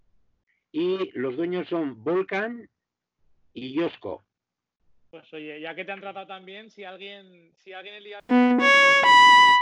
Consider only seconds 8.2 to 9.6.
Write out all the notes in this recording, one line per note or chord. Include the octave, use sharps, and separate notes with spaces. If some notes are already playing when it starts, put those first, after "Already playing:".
B3
C#5
B5